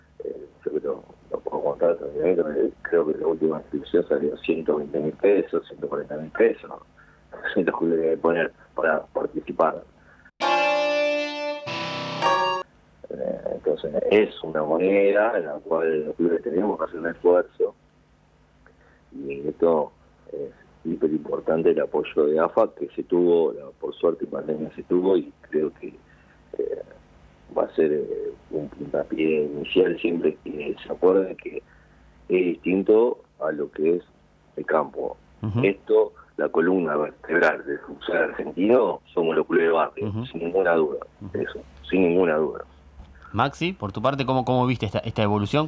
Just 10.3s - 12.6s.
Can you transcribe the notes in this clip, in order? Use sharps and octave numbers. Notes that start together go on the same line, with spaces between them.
F3 C#4 D4 F4
C2 E3
F#3 G4 C#5 A#5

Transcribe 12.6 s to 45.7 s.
Entonces es una moneda en la cual los clubes tenemos que hacer un esfuerzo y esto es hiper importante el apoyo de AFA que se tuvo, por suerte pandemia se tuvo y creo que eh, va a ser eh, un puntapié inicial siempre que se acuerden que es distinto a lo que es el campo. Esto, la columna vertebral del futsal argentino, somos los clubes de barrio, sin ninguna duda. Eso, sin ninguna duda. Maxi, por tu parte, ¿cómo, cómo viste esta, esta evolución?